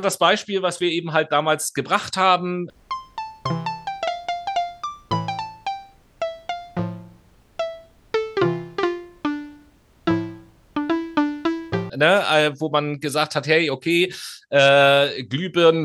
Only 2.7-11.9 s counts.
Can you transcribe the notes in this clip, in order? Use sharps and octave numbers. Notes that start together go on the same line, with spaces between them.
C6
A5
C3 E3 C6
A5
G5
E5
F5
F5
G5
F5
D6
A2 E3 B5
G5
A5
G5
E5
F5
A2 F3
E5
A4
G4
C3 E3 F4
G4
F4
D4
A2 F3 E4
D4
E4
D4
E4
A2 F3 G4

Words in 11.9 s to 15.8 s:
ne, äh, wo man gesagt hat, hey, okay, äh, Glühbirnen